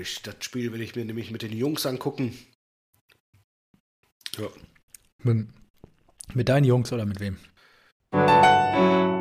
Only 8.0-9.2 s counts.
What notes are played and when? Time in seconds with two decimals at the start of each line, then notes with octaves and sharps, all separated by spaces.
8.13 G2 D3 F#3 B3 D4
8.28 A5
8.43 F#5
8.73 F#3 C#4 E4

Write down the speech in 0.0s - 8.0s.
ich, das Spiel will ich mir nämlich mit den Jungs angucken. Ja. Mit, mit deinen Jungs oder mit wem?